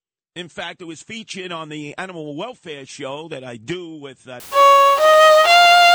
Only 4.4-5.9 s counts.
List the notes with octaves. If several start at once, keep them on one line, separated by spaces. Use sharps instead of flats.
C#5
D#5
F5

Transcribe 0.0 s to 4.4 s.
In fact, it was featured on the animal welfare show that I do with uh,